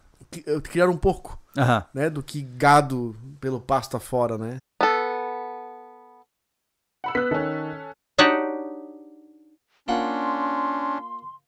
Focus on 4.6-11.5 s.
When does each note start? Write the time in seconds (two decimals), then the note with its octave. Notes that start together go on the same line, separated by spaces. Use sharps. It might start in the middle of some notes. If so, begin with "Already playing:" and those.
4.81 B3 A4
7.04 F#5 B5 E6
7.15 B3 F#6 B6
7.31 D#3 C#4 A4
8.18 D4 D#4 F#4 G4 C#5 F#5
9.88 A#3 C#4 D4 F4 F#5 C6